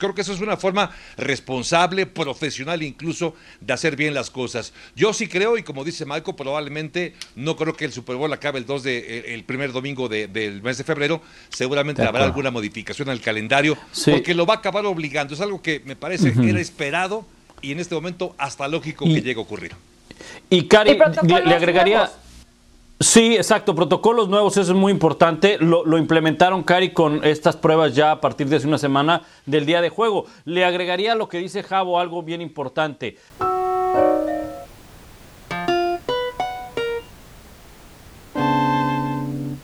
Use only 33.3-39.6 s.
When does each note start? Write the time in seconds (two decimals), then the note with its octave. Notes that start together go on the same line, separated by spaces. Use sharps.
33.41 F#4 E6
33.94 D#4 B4 C#5 D5 G#5
34.27 E5 F5
35.51 F3
35.68 F4
36.09 B4
36.40 F#5
36.77 A#4
38.35 C#3 B3 D4 C5 A5